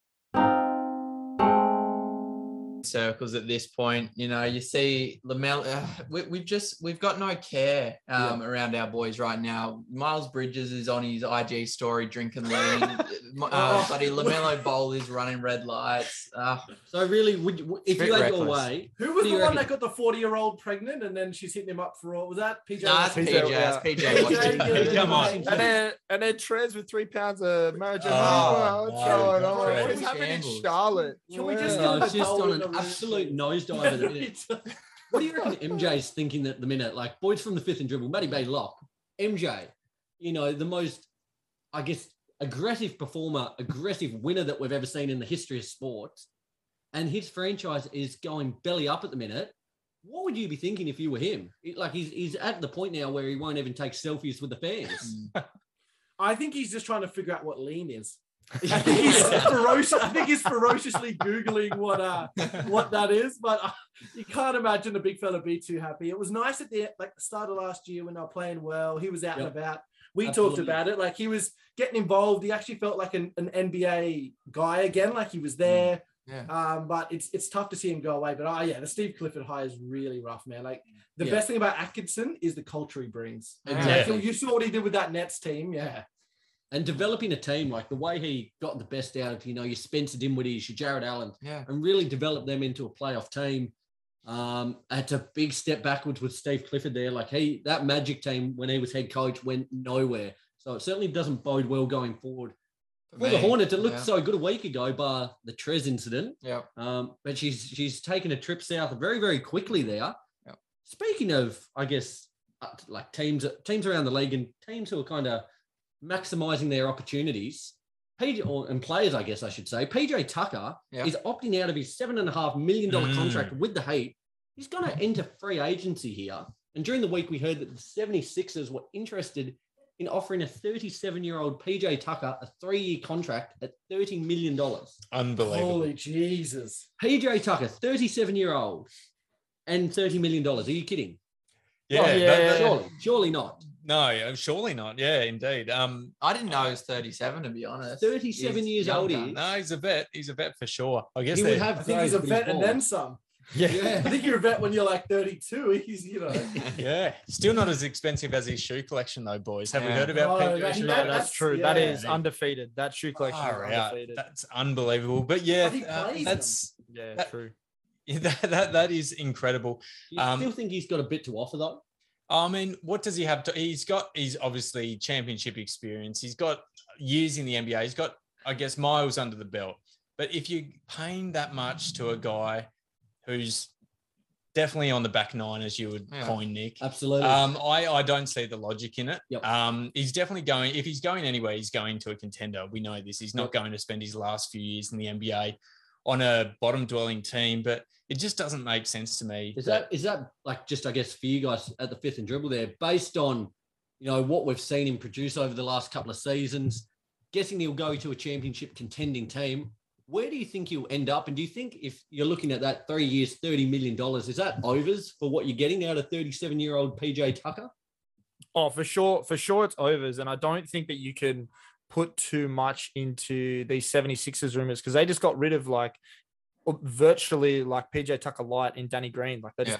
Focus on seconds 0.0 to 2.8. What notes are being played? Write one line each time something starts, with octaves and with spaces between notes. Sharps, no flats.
C4 D#4 F4
G#3 A3 C4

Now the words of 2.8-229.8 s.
circles at this point. You know, you see Lamel. Uh, we, we've just we've got no care um, around our boys right now. Miles Bridges is on his IG story drinking lean. uh, Oh. buddy LaMelo Ball is running red lights. Uh, So really, would you, if Bit you had your reckless. way, Who What was do the you one reckon? that got the 40 year old pregnant and then she's hitting him up for all? Was that PJ? nah, it's PJ, PJ. yeah. It's PJ, PJ. Come on. And then and then Trez with three pounds of marijuana. Oh, what's no, going on? Trez. What's happening in Shambles. Charlotte? Can we just Well, get it's just on an absolute ring? nosedive at the minute. What do you reckon MJ's thinking at the minute? Like boys from the fifth and dribble, Matty B Lock, MJ, you know, the most, I guess, aggressive performer, aggressive winner that we've ever seen in the history of sports. And his franchise is going belly up at the minute. What would you be thinking if you were him? Like he's he's at the point now where he won't even take selfies with the fans. I think he's just trying to figure out what lean is. I think he's ferocious. I think he's ferociously googling what uh what that is, but uh, you can't imagine a big fella be too happy. It was nice at the like the start of last year when they were playing well. He was out Yep. and about. We Absolutely. talked about it. Like he was getting involved. He actually felt like an, an NBA guy again. Like he was there. Yeah. Um, but it's it's tough to see him go away. But uh, yeah, the Steve Clifford hire is really rough, man. Like the Yeah. best thing about Atkinson is the culture he brings. Exactly. Like, you saw what he did with that Nets team. Yeah. And developing a team, like the way he got the best out of, you know, your Spencer Dinwiddie's, your Jarrett Allen, Yeah. and really develop them into a playoff team. Um, it's a big step backwards with Steve Clifford there. Like he, that Magic team when he was head coach went nowhere. So it certainly doesn't bode well going forward. For the me, Hornets, it looked yeah. so good a week ago, bar the Trez incident. Yeah. Um, but she's she's taken a trip south very very quickly there. Yep. Speaking of, I guess uh, like teams teams around the league and teams who are kind of maximizing their opportunities. PJ or, and players, I guess I should say. PJ Tucker Yeah. is opting out of his seven and a half million dollar Mm. contract with the Heat. He's going to enter free agency here. And during the week, we heard that the 76ers were interested in offering a 37 year old PJ Tucker a three year contract at $30 million. Unbelievable. Holy Jesus. PJ Tucker, 37 year old, and $30 million. Are you kidding? yeah, Oh, that- that- Surely, surely not. No, surely not. Yeah, indeed. Um, I didn't know he was 37 to be honest. 37 He's years old he no, he's a vet. He's a vet for sure. I guess He would have I think he's a vet and then some. Yeah. I think you're a vet when you're like 32. He's, you know. Yeah, still not as expensive as his shoe collection, though, boys. Have we heard about Oh, Pete yeah, Joshua? that- that's that's- true. That yeah. is undefeated. That shoe collection Far is out. undefeated. That's unbelievable. But yeah, uh, plays that's yeah, that- true. that, that that is incredible. You Um, still think he's got a bit to offer, though? I mean, what does he have to? He's got. He's obviously championship experience. He's got years in the NBA. He's got, I guess, miles under the belt. But if you're paying that much to a guy who's definitely on the back nine, as you would Yeah. coin Nick, Absolutely. um, I, I don't see the logic in it. Yep. Um, he's definitely going. If he's going anywhere, he's going to a contender. We know this. He's not Yep. going to spend his last few years in the NBA on a bottom dwelling team. But it just doesn't make sense to me. Is that is that like just I guess for you guys at the fifth and dribble there, based on you know what we've seen him produce over the last couple of seasons, guessing he'll go to a championship contending team. Where do you think he'll end up? And do you think if you're looking at that three years, thirty million dollars, is that overs for what you're getting out of thirty-seven-year-old PJ Tucker? Oh, for sure, for sure, it's overs, and I don't think that you can put too much into these 76ers rumors because they just got rid of like virtually like PJ Tucker Light and Danny Green. Like they just